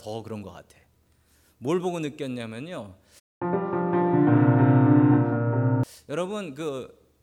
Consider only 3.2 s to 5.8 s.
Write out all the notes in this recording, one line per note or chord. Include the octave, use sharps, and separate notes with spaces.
F3
G3
F3
F3
D3
A#2
C3
C3
D3
A#2
A#2
C3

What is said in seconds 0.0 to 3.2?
더 그런 것 같아. 뭘 보고 느꼈냐면요.